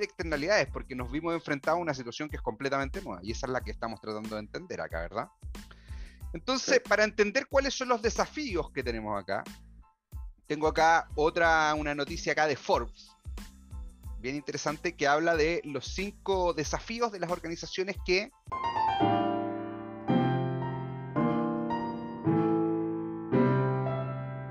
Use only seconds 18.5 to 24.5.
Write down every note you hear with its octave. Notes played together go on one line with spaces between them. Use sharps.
C6
A#5
A5
G5
A2 G3 D4 F5
C3 F3 C4 G5
A#5
E3 A#3 D4 C6
A#5
A2 E3 A3
C3 G3 C4
E5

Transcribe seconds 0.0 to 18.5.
externalidades porque nos vimos enfrentados a una situación que es completamente nueva y esa es la que estamos tratando de entender acá, ¿verdad? Entonces, para entender cuáles son los desafíos que tenemos acá, tengo acá otra, una noticia acá de Forbes, bien interesante, que habla de los cinco desafíos de las organizaciones que